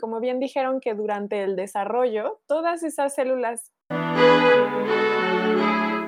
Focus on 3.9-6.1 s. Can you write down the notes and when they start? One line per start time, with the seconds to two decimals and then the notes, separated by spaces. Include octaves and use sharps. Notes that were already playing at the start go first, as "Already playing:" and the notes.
Already playing: E3 B3 D4
4.17 G#4 B4
4.52 D3 G#3 B3
4.87 F#4 A4
5.22 F#3 A3 D4
5.58 E4 G#4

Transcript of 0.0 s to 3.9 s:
como bien dijeron, que durante el desarrollo, todas esas células